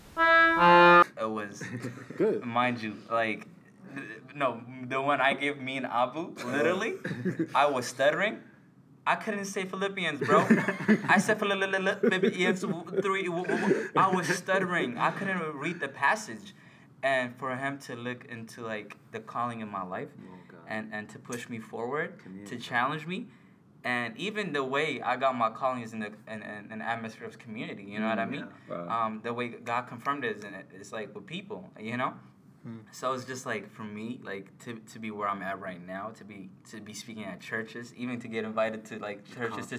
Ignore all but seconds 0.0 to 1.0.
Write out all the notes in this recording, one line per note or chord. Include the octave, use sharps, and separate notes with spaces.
E4
F3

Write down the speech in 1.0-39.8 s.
it was, Good. mind you, like, th- no, the one I gave me and Abu, literally, I was stuttering. I couldn't say Philippians, bro. I said Philippians three. I was stuttering. I couldn't read the passage, and for him to look into like the calling in my life, Oh, and and to push me forward, to challenge me, and even the way I got my calling is in the in, in an atmosphere of community. You know what I Mm, mean? yeah. Wow. Um, the way God confirmed it is in it. It's like with people. You know. So it's just like for me, like to, to be where I'm at right now, to be to be speaking at churches, even to get invited to like churches to